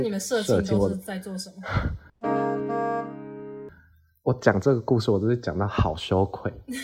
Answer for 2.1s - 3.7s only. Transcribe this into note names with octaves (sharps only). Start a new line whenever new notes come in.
C#3 G#3 A#3 D#4
A#3